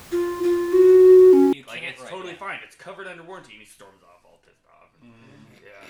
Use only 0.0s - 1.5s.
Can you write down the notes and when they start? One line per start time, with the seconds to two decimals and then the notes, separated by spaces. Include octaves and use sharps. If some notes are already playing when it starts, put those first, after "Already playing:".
0.12 F4
0.43 F4
0.73 F#4
1.33 C#4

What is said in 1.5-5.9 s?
You like it's right, totally yeah. fine. It's covered under warranty. And he storms off all pissed off. Yeah.